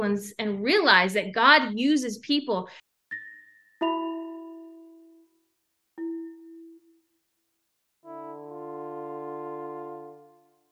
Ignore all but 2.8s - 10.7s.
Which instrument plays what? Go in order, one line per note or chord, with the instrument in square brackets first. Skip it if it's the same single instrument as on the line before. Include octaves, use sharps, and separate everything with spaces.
[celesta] A6 A#6
E4 F#4 E5 B5 F7
[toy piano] E4
[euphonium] D3 [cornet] E4
[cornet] F4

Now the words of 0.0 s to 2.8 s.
and, and realize that God uses people